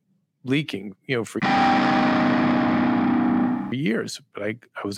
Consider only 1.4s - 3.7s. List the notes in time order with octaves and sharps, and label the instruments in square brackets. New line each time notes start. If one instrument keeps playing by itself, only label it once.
[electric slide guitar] G3 B3 C#4 D#4 G5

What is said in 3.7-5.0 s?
years, but I, I was